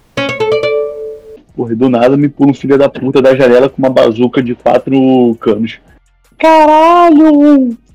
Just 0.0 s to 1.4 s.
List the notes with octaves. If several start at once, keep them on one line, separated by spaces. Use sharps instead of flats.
C#4
C#5
A4
D5
D5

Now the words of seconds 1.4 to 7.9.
Porra, do nada me pula um filho da puta da janela com uma bazuca de quatro canos. Caralho!